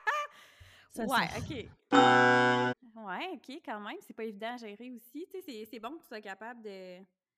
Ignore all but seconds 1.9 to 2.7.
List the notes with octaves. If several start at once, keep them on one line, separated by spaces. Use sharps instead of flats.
B2 C#4 E6